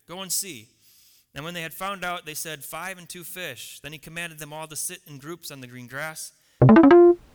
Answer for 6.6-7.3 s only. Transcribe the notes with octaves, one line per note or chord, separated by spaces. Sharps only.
C3
A3
E4
C#4
F4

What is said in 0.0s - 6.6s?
Go and see. And when they had found out, they said, Five and two fish. Then he commanded them all to sit in groups on the green grass.